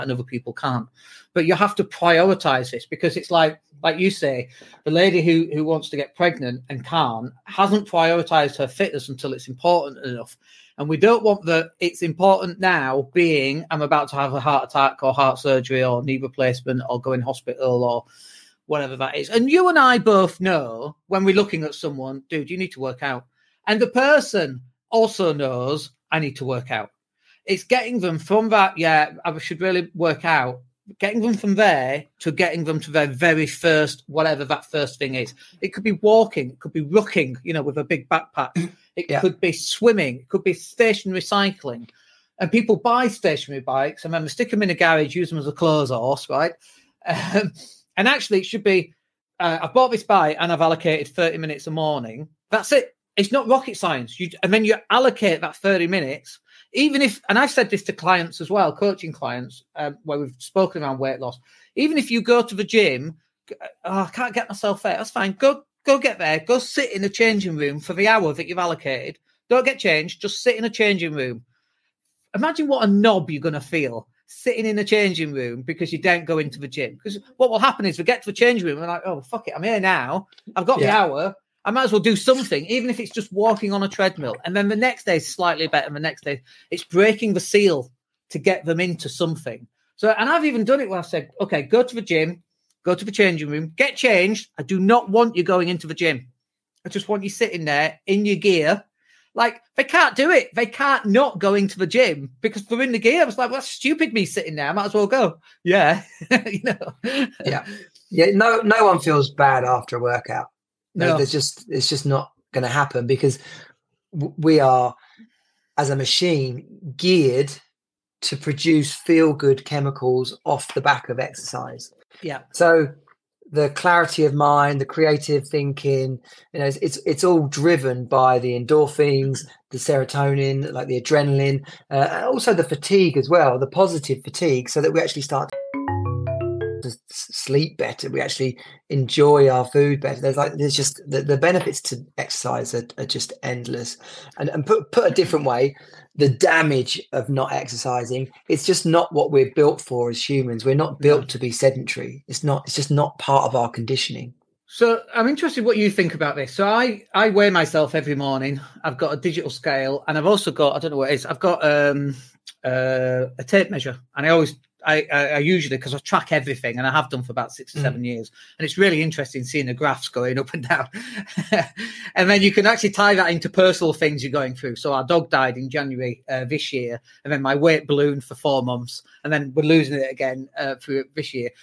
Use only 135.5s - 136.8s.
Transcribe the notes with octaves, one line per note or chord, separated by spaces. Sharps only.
C#5
C#4
G2
C3
E5
F4
A4